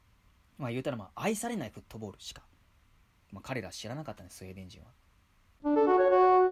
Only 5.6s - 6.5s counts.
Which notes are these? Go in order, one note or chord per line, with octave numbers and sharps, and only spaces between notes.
D4
A4
F#4
C#5
F#4